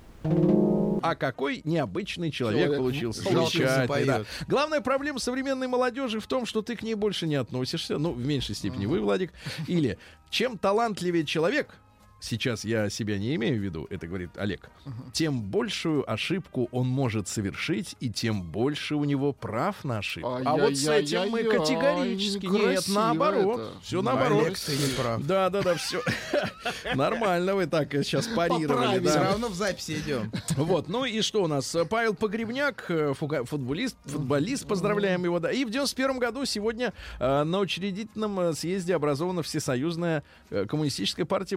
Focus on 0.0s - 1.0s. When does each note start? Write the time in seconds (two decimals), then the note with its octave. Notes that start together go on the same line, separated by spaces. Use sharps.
0.25 D#3
0.31 F3
0.37 D#3
0.43 F#3
0.49 G#3